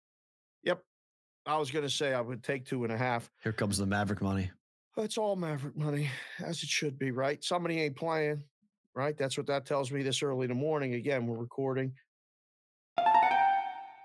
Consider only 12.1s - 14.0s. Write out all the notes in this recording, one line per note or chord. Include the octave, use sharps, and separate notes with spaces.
F5
A5
A#5
F#5
G5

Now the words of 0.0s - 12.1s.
Yep. I was going to say I would take two and a half. Here comes the Maverick money. That's all Maverick money, as it should be, right? Somebody ain't playing, right? That's what that tells me this early in the morning. Again, we're recording.